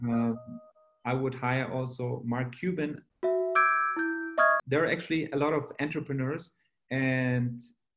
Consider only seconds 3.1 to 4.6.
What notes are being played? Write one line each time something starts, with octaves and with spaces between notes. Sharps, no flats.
F#4 E5
D6 E6 G6 G#6 D7
E4 G6
D#5 E5 C#6 D#6 F6 G#6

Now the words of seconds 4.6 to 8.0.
There are actually a lot of entrepreneurs and